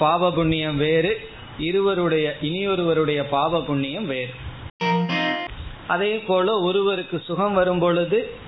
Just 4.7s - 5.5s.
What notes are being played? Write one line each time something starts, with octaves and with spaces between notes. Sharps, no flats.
F3 A#4
C4 D#4 F4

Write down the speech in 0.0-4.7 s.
பாவ புண்ணியம் வேறு இருவருடைய இனியொருவருடைய பாவ புண்ணியம் வேறு.